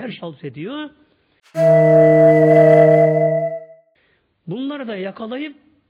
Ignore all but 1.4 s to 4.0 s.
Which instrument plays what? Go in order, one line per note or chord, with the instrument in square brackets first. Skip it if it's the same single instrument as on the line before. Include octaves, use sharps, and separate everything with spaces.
[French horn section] D#3 [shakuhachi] E5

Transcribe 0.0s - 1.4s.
Her şey alt ediyor.